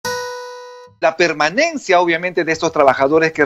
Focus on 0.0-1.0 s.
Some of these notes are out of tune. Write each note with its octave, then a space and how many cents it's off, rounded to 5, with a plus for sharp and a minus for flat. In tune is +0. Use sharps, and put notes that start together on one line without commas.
B4 +0 D#5 +10 A#5 +0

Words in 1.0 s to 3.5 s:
la permanencia, obviamente, de estos trabajadores que